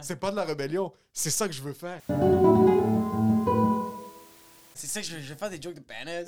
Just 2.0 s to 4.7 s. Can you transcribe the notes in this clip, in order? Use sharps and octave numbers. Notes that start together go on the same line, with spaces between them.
C#3 D4
F#4
G#3
F#4
A2 E4
F#4
G#3
G#4
A2 A4
G#3
A2
G#3
A2 B4
G#3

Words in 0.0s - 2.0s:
C'est pas de la rébellion, c'est ça que je veux faire.